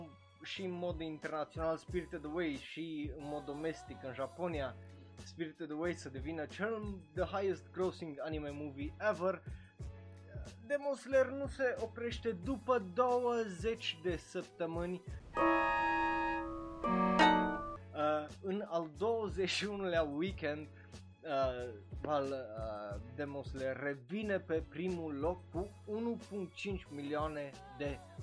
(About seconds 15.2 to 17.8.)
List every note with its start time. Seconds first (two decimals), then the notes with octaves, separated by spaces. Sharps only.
15.37 E4 C#5 D#5 G#5 A#5
16.84 F#3 A#3 D5
17.19 D#4 A4 F#5